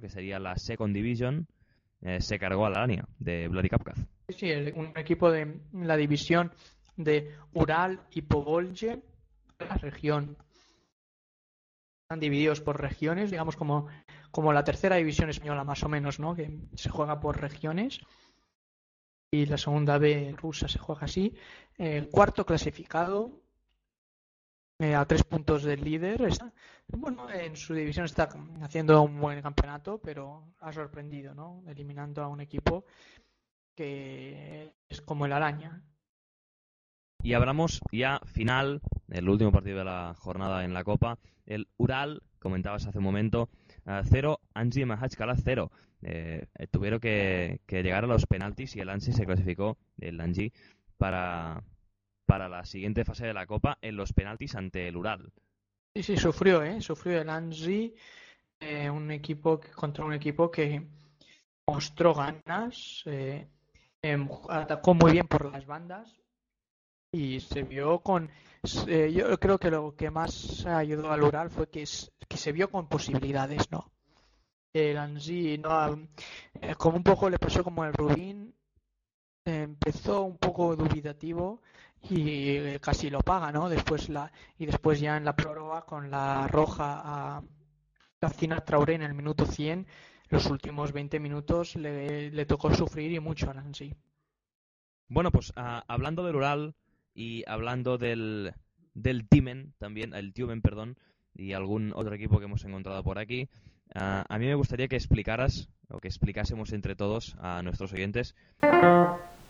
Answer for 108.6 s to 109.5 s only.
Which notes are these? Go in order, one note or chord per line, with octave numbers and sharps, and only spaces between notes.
D4
F4
F3